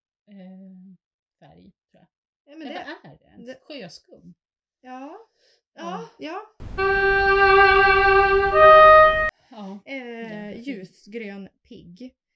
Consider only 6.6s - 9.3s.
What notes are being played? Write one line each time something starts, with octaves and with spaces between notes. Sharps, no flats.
G4
D#5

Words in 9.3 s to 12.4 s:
Ja. Eh, Ja. ljusgrön pigg.